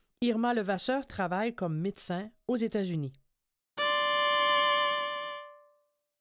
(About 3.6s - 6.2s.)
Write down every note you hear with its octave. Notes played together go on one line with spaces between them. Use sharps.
D5 C6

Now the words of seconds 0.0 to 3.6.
Irma Levasseur travaille comme médecin aux États-Unis.